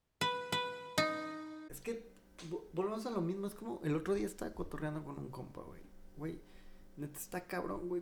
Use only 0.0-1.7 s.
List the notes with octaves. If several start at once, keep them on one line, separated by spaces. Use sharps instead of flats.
B4
B4
D#4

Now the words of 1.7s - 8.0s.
Es que vo- volvemos a lo mismo. Es como el otro día estaba cotorreando con un compa, güey. Güey, neta está cabrón, güey.